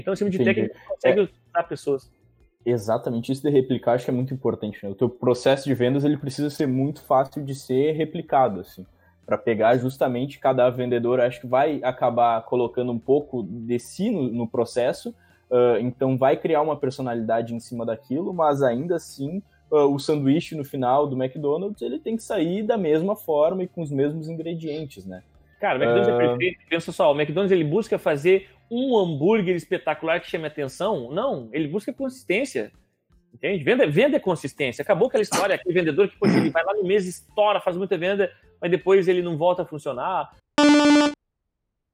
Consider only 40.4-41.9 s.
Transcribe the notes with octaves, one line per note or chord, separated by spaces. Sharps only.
D4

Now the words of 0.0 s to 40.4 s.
Então, em cima de Entendi. técnica, consegue é. usar pessoas. Exatamente, isso de replicar acho que é muito importante. Né? O teu processo de vendas ele precisa ser muito fácil de ser replicado, assim, para pegar justamente cada vendedor. Acho que vai acabar colocando um pouco de si no, no processo, uh, então vai criar uma personalidade em cima daquilo, mas ainda assim uh, o sanduíche no final do McDonald's ele tem que sair da mesma forma e com os mesmos ingredientes, né? Cara, o McDonald's uh... é perfeito. Pensa só, o McDonald's ele busca fazer um hambúrguer espetacular que chame atenção. Não, ele busca consistência. Entende? Venda, venda é consistência. Acabou aquela história, aquele vendedor que poxa, ele vai lá no mês, estoura, faz muita venda, mas depois ele não volta a funcionar.